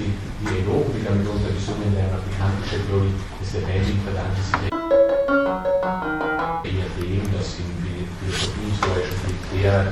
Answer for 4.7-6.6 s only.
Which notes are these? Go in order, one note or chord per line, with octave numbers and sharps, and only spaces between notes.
E4
C#5
C#5
C#4
F#3
C#5
F#3
D#3
D#3
E3